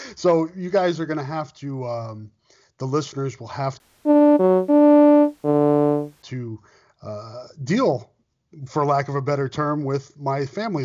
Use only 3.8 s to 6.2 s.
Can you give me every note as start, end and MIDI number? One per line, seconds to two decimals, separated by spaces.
4.06 4.38 62
4.39 4.59 54
4.69 5.24 62
5.45 6.03 50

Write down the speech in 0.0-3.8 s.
So you guys are going to have to, um, the listeners will have